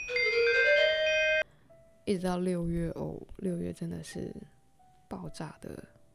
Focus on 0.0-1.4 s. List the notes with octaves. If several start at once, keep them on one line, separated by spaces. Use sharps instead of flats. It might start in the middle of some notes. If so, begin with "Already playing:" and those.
Already playing: D#7
B4
C7
A4
A#4
G6
C5
D5
D#5 G7
D#7